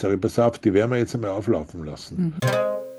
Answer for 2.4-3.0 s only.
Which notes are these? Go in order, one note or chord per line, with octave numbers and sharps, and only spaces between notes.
C3
G3
G#3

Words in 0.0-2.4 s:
Sag ich, pass auf, die werden wir jetzt einmal auflaufen lassen.